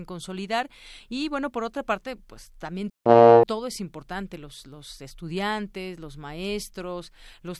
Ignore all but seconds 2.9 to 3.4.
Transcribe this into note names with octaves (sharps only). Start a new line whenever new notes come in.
A#2